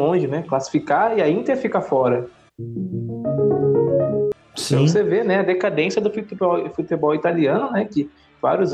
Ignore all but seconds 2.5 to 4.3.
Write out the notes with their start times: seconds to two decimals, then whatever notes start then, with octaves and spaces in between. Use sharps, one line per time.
2.58 A#2
2.76 F#3
2.92 A#2
3.09 A#3
3.25 C#3 D#5
3.38 G#4
3.42 G#3
3.51 F#4
3.58 C#3 G#4
3.75 F3 A#4
3.87 C#5
3.91 C#3
4.00 D#5
4.08 G#3 G#4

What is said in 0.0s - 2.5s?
longe, né? Classificar e a Inter ficar fora.